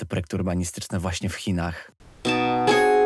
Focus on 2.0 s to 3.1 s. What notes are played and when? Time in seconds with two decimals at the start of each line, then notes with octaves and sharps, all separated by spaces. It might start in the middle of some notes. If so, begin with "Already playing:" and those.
2.25 B2 D#4 A5
2.67 C4 F#4 G#4 C#5